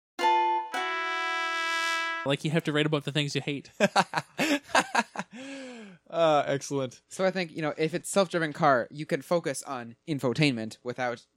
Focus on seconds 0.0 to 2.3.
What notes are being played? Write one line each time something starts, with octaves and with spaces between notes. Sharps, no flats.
F4 B4 A5
E4 F#4 F#5